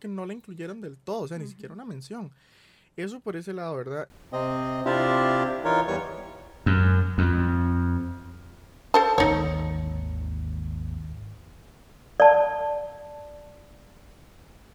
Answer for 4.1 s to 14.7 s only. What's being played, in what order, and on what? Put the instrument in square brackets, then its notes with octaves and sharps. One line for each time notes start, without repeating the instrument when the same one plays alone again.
[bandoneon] C3 C4 D#5
C3 C4 D4 E4 F4 G4
E3 D#4 F4 A#4 C#5
E2 G3 C#5 C#6
[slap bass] F#2
F2
[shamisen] A4 C5 A5
[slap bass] G#1 D#2 D3 [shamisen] D#4 C#5
[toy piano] D5 A5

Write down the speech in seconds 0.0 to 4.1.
de que no la incluyeran del todo, o sea, ni siquiera una mención. Eso por ese lado, ¿verdad?